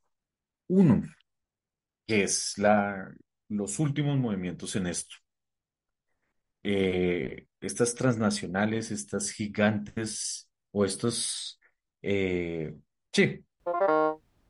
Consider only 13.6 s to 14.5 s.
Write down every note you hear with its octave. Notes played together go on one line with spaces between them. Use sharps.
F3
F4
G3
D#3